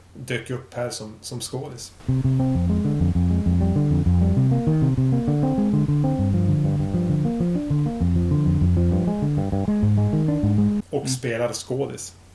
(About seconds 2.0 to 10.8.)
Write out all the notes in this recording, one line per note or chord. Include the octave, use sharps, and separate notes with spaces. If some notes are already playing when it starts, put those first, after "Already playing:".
C3
C3
C4
F2
G#3
D3
F2
F2
G#3
F2
G3
D3
F2
F2
G3
C3
A#3
D#3
C3
C3
A#3
D3
C4
G#3
D3
D3
C4
G2
F3
D3
G2
G2
F3
D3
A#3
F3
D4
D3
A#3
F2
F3
D3
F2
F2
F3
G2
G#3
D3
G2
G2
G#3
G#2
G#3
D#3
D4
G#2
G#3